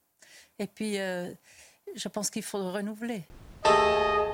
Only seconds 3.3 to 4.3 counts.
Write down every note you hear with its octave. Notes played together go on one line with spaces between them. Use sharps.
D#2 A3 D#4 G#4 D#5 A5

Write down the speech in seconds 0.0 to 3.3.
Et puis, euh, je pense qu'il faut renouveler.